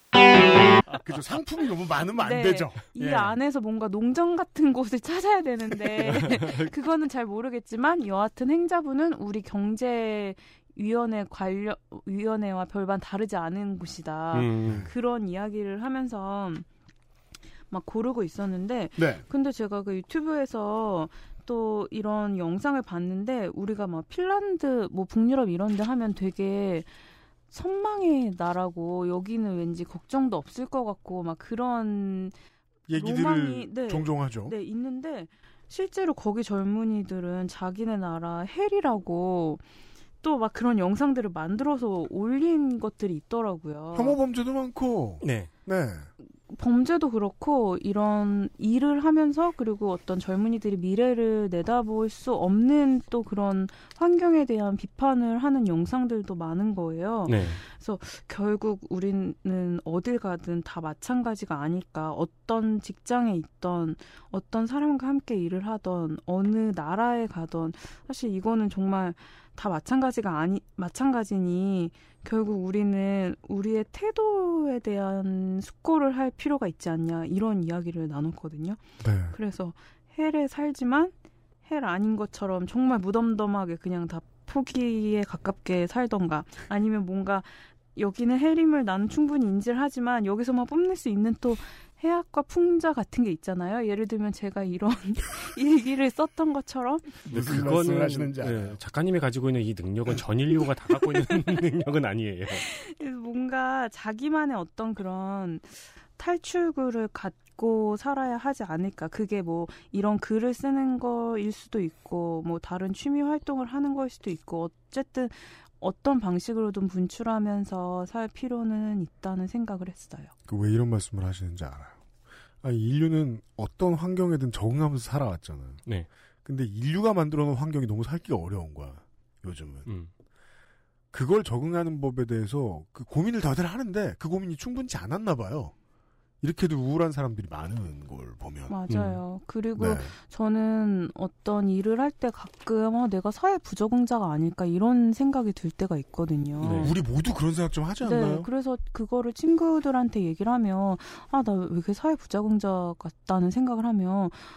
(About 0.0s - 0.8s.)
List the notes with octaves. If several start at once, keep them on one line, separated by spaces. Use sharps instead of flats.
G3 B3
E3 F#3
A2 G3